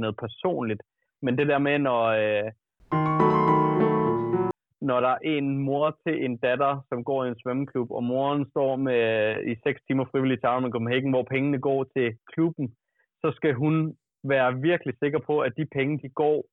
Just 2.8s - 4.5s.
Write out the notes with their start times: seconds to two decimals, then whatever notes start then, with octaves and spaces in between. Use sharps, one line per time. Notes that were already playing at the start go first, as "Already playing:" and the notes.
2.92 D#3 C6
3.06 C#6
3.19 F#3 A3 B5
3.30 B5
3.34 C6
3.48 D#3 B5
3.76 F#3 A3
4.05 A#2
4.33 F#3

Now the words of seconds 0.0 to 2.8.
noget personligt. Men det der med, når, øh,